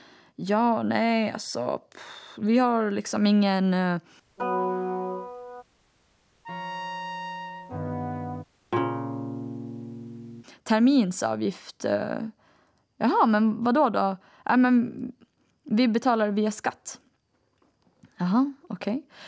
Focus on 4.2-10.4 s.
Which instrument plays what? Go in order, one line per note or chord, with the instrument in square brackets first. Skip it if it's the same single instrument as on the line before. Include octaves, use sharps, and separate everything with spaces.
[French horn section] F#3 F#4 [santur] B3 B4
[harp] F3 F4 C#5 [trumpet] A#5
[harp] G2 D#3 [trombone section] B3
[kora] A#2 C#3